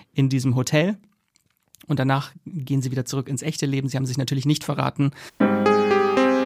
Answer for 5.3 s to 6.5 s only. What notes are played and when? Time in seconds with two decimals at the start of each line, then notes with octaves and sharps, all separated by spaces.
5.40 G#2 G3 C4
5.66 G#4
5.91 G4
6.17 C4